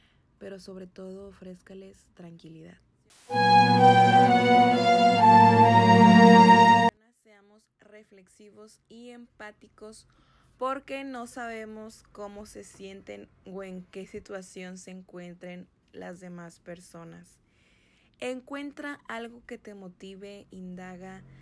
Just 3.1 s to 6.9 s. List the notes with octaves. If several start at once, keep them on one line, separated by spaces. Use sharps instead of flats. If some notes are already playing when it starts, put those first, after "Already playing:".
A#2 F#3 B3 G#5
G5
F#5
F5
A2 F#3 A#3 A5
A#5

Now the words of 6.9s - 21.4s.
Seamos reflexivos y empáticos porque no sabemos cómo se sienten o en qué situación se encuentren las demás personas. Encuentra algo que te motive, indaga